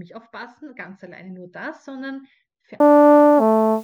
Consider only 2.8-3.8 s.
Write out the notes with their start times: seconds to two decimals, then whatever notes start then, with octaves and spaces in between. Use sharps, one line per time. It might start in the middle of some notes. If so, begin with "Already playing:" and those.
Already playing: D4
3.40 A3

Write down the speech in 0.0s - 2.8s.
mich aufpassen, ganz alleine nur das, sondern für